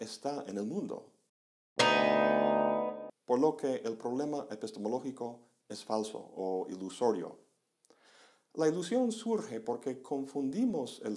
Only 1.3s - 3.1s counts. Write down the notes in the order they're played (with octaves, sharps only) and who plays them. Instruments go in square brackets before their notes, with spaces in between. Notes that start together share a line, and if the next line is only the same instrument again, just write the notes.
[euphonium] D2 [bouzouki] B3 D#4